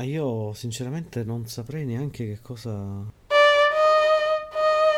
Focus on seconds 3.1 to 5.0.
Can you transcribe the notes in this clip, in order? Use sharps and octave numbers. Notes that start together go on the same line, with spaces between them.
D5
D#5
D#5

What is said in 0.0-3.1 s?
io sinceramente non saprei neanche che cosa,